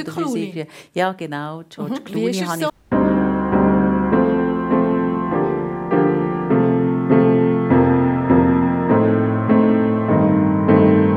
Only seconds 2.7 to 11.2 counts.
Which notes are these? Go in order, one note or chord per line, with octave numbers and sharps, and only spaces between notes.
D2 D3 G3 C4 D#4
D2 D3 G3 C4 D#4
F3 A3 C4
F3 A3 C4
D3 F3 A#3 D4 G4
D3 F3 A#3 D4 G4
C3 F3 A3
C3 F3 A3
F2 C3 F3 A#3
F2 C3 F3 A#3
A2 A3 C4 D#4
A2 A3 C4 D#4
G2 D#3 A3 C4 D#4
G2 D#3 A3 C4 D#4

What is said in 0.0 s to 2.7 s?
Der oder Clooney. Ja, genau. George mhm. Clooney habe so?